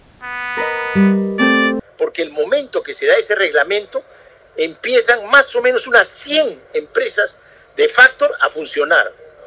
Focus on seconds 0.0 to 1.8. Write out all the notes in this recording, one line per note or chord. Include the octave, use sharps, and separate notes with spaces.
B3
A#4 B4 D#5
G3
A3 C4 A4 D5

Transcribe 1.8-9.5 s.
porque el momento que se da ese reglamento, empiezan más o menos unas 100 empresas de factor a funcionar.